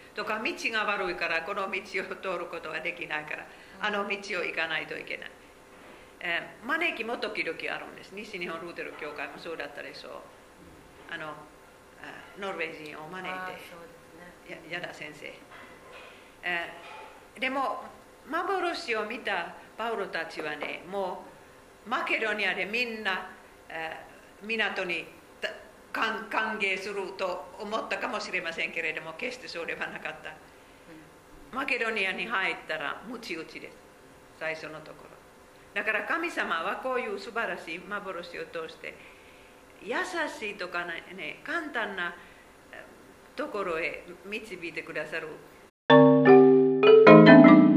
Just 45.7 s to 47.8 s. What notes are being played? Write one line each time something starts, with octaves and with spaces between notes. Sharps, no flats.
D3 C4 D5 C#6
C4 G4 F#5
G#4 A4
E3 A3 D#4 G#4 D#5 C6
B3 C4 D4 E5 B5
G3 D#4 D6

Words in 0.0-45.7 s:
とか道が悪いからこの道を通ることはできないからあの道を行かないといけない、えー、招きも時々あるんです西日本ルーテル教会もそうだったでしょう。あのノルウェー人を招いて、ね、やだ先生、えー、でも幻を見たパウロたちはねもうマケドニアでみんな、えー、港に歓迎すると思ったかもしれませんけれども決してそれはなかった、マケドニアに入ったらムチ打ちです。最初のところ。だから神様はこういう素晴らしい幻を通して優しいとかね簡単なところへ導いてくださる。